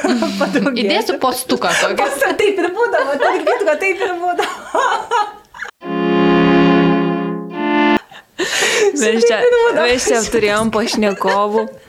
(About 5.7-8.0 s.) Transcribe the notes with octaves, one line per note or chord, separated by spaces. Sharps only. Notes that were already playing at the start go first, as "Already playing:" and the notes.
F3 G#3 C#4 F4
A3 D4 F4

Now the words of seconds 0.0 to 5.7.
padaugėtų. Įdėsiu postuką tokį. Taip ir būdavo, taip ir būdavo, taip ir būdavo.